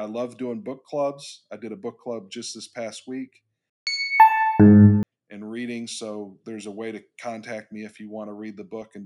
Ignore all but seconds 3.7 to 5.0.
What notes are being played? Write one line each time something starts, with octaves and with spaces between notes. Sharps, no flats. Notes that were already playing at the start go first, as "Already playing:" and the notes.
C#7
A5
G#2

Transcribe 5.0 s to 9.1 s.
and reading. So there's a way to contact me if you want to read the book and